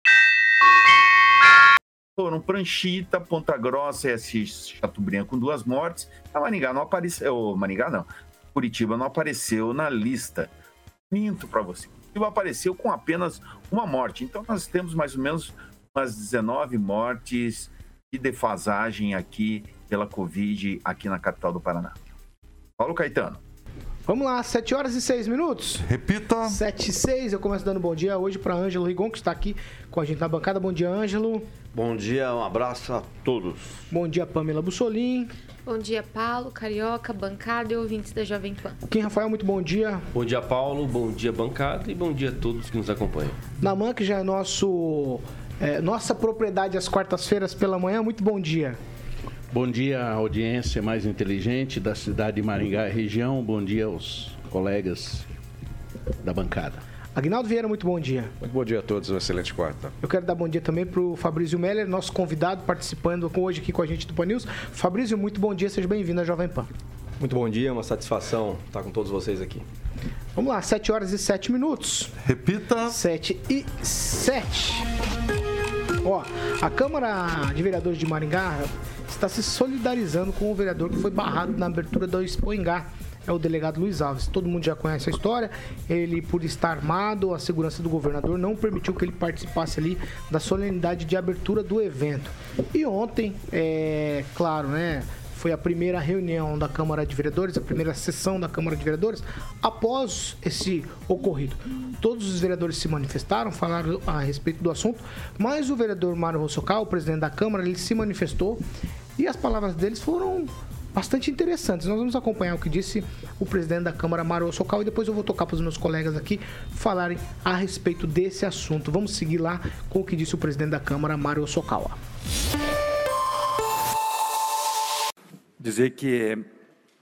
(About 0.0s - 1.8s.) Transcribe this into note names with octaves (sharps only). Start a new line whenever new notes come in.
G6 A#6 B6 E7
C#6 A#6
C#6 C7 C#7 G7
F6 G#6 A6 C7 D7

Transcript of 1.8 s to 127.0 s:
foram Pranchita, Ponta Grossa e S. Chateaubriand com duas mortes. A Maringá não apareceu. Maringá não. Curitiba não apareceu na lista. Minto para você. Curitiba apareceu com apenas uma morte. Então nós temos mais ou menos umas 19 mortes de defasagem aqui pela Covid aqui na capital do Paraná. Paulo Caetano. Vamos lá, 7 horas e 6 minutos. Repita. 7 e 6, eu começo dando bom dia hoje para Ângelo Rigon, que está aqui com a gente na bancada. Bom dia, Ângelo. Bom dia, um abraço a todos. Bom dia, Pamela Bussolim. Bom dia, Paulo, Carioca, bancada e ouvintes da Jovem Pan. Kim Rafael, muito bom dia. Bom dia, Paulo. Bom dia, bancada. E bom dia a todos que nos acompanham. Naman, que já é nosso, é, nossa propriedade às quartas-feiras pela manhã. Muito bom dia. Bom dia audiência mais inteligente da cidade de Maringá e região. Bom dia aos colegas da bancada. Agnaldo Vieira, muito bom dia. Muito bom dia a todos, uma excelente quarta. Eu quero dar bom dia também para o Fabrício Meller, nosso convidado participando hoje aqui com a gente do Pan News. Fabrício, muito bom dia, seja bem-vindo à Jovem Pan. Muito bom dia, uma satisfação estar com todos vocês aqui. Vamos lá, 7 horas e 7 minutos. Repita. 7 e 7. Ó, a Câmara de Vereadores de Maringá está se solidarizando com o vereador que foi barrado na abertura do Expo Engá. É o delegado Luiz Alves. Todo mundo já conhece a história. Ele, por estar armado, a segurança do governador não permitiu que ele participasse ali da solenidade de abertura do evento. E ontem, é claro, né? foi a primeira reunião da Câmara de Vereadores, a primeira sessão da Câmara de Vereadores, após esse ocorrido. Todos os vereadores se manifestaram, falaram a respeito do assunto, mas o vereador Mário Rossocal, o presidente da Câmara, ele se manifestou e as palavras deles foram bastante interessantes. Nós vamos acompanhar o que disse o presidente da Câmara, Mário Socal, e depois eu vou tocar para os meus colegas aqui falarem a respeito desse assunto. Vamos seguir lá com o que disse o presidente da Câmara, Mário Socal dizer que